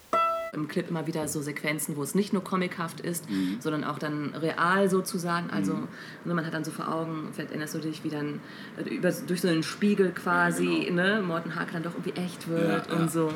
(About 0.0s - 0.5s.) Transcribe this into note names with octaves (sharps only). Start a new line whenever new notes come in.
E5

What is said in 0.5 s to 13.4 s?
im Clip immer wieder so Sequenzen, wo es nicht nur comichaft ist, sondern auch dann real sozusagen. Also ne, man hat dann so vor Augen, vielleicht erinnerst du dich, wie dann äh, über, durch so einen Spiegel quasi Ja, ne, Morten Hake dann doch irgendwie echt wird und so.